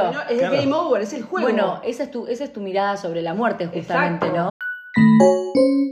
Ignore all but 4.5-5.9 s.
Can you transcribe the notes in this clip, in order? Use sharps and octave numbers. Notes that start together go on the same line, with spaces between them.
F#6
D#3 A3 B5 A#6 B6
F#4 C#5 G#5
C#4 C5